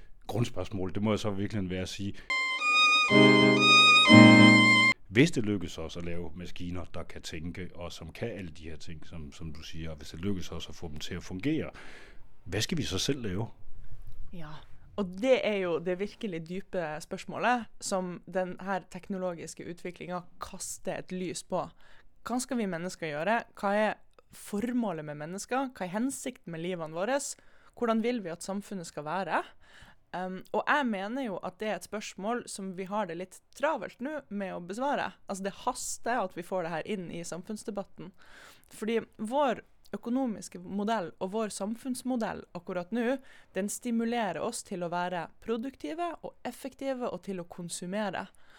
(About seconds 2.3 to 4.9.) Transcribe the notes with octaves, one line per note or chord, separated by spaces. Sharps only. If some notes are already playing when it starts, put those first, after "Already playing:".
Already playing: C6
D#6
C3 G#3 D#4 C6
D#6
A#2 G#3 C4 D#4 C6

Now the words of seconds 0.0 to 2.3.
grunnspørsmålet. Det må så virkelig være å sige,